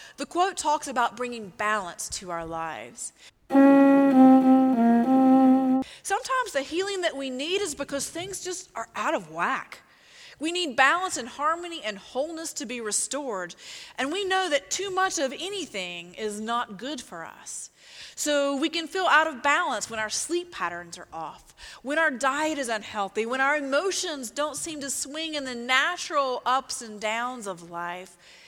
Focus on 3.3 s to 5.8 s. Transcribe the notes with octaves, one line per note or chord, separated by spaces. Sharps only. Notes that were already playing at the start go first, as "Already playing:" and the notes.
C#4
C4
C4
A#3
C4